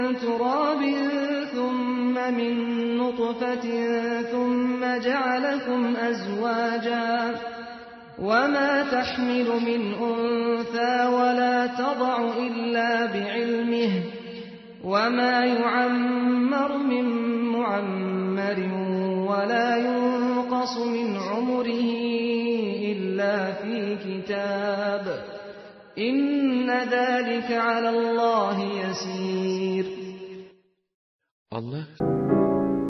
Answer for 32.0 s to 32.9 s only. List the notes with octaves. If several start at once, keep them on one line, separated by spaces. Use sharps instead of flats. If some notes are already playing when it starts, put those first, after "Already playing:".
Already playing: C#3 E3 G3 B3 G4
G3 C#4 E4 G#4